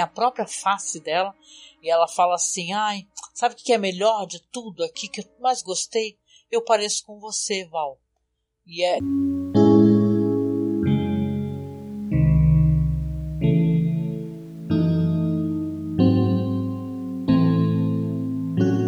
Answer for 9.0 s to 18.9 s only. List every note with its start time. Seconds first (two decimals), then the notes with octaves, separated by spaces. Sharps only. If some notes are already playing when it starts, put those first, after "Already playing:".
Already playing: F#2 C#4
9.54 A2 G#3 C#4 E4 G#4
10.83 F#2 C#3 G#3
12.11 C2 C3 D#3
13.41 C#3 E3 A3
14.70 F#2 E3 A3 D#4
15.98 G#2 F#3 C4
17.28 A2 E3 A3 C4
18.57 A2 F#3 C#4 F#4